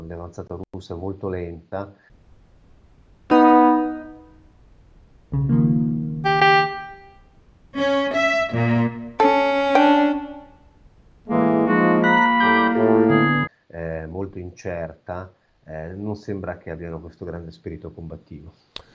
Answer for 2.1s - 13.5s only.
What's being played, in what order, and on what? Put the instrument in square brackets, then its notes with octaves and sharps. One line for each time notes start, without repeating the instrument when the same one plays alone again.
[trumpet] B3 [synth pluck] D#4
[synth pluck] B1 C#3
D#3 F3 A#3
[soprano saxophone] G4
G4
[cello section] C#4
E5
A#2
[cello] C#4 [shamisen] A4
[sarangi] D4 [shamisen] G5
[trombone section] A2 E3 G#3 [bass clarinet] A#3
[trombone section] F3 G#3 [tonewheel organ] D#4 [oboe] F#4
[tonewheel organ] A#5 F#6 [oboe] B5
[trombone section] A2 G3 [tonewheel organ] A#5 D6 G6
[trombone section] A2 [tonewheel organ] F4 G4 A4
[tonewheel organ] D3 B3 [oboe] G#4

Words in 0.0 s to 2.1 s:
L'avanzata russa è molto lenta,